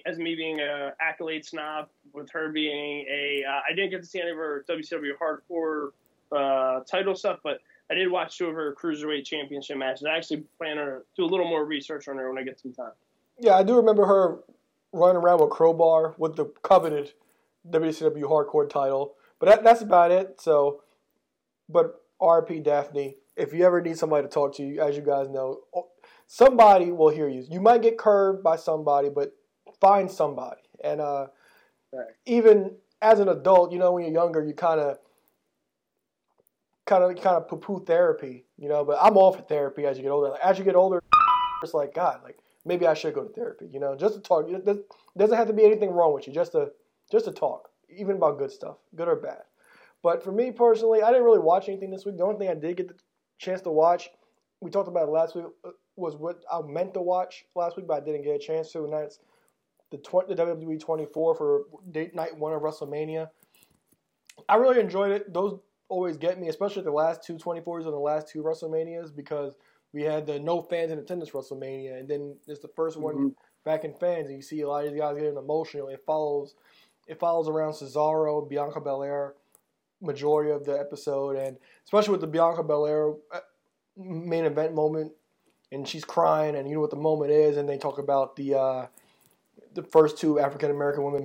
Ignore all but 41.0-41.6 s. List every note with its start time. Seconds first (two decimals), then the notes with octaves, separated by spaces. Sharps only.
41.13 D#6
41.20 E6
41.28 B5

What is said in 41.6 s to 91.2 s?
it's like God, like maybe I should go to therapy, you know, just to talk. It does- doesn't have to be anything wrong with you, just to, just to talk, even about good stuff, good or bad. But for me personally, I didn't really watch anything this week. The only thing I did get the chance to watch, we talked about it last week, uh, was what I meant to watch last week, but I didn't get a chance to, and that's the, the WWE 24 for date night one of WrestleMania. I really enjoyed it. Those always get me, especially the last two 24s and the last two WrestleManias, because we had the no fans in attendance WrestleMania, and then it's the 1st one Mhm. back in fans, and you see a lot of these guys getting emotional. It follows, it follows around Cesaro, Bianca Belair, majority of the episode, and especially with the Bianca Belair uh, main event moment, and she's crying, and you know what the moment is, and they talk about the uh, the first two African American women